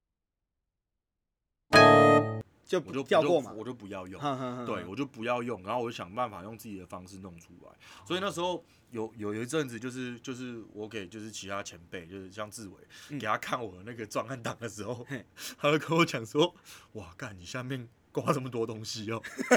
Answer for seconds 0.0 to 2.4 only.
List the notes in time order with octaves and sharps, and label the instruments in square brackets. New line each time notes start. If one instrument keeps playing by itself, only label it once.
[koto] A2 G#5 [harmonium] D3 A#3 D4 [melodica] D#5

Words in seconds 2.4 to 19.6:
就我就跳过嘛，我就不要用，对，我就不要用，然后我就想办法用自己的方式弄出来。所以那时候有有一阵子，就是就是我给就是其他前辈，就是像志伟，给他看我的那个壮汉档的时候，他就跟我讲说：“哇，干你下面。”挂这么多东西哦，